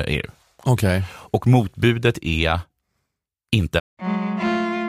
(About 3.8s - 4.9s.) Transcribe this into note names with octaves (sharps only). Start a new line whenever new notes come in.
F#3 G#3
A3 F4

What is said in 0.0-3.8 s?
EU. Okej. Och motbudet är inte